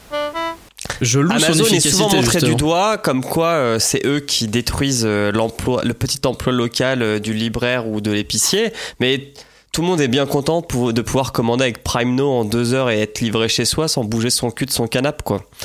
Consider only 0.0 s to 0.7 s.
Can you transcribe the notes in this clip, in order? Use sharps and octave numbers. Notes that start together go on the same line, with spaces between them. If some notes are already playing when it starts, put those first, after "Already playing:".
D4
E4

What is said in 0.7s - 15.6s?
Je loue son Amazon est souvent montré justement. du doigt comme quoi euh, c'est eux qui détruisent euh, l'emploi, le petit emploi local du libraire ou de l'épicier, mais tout le monde est bien content pour- de pouvoir commander avec Prime No en deux heures et être livré chez soi sans bouger son cul de son canapé, quoi.